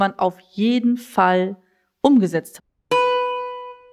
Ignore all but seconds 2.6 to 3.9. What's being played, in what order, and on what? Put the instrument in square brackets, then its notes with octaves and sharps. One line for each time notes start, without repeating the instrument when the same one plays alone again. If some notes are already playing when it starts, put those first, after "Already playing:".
[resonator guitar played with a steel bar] B4